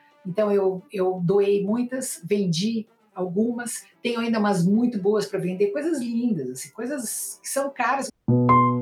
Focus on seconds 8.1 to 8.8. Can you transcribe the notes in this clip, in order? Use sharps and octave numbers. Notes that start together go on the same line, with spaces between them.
B2
C6